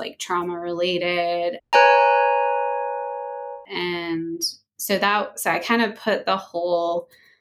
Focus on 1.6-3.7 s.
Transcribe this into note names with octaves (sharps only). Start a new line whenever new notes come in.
B4 C#5 G#5 A#5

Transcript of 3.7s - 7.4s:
And so that so i kind of put the whole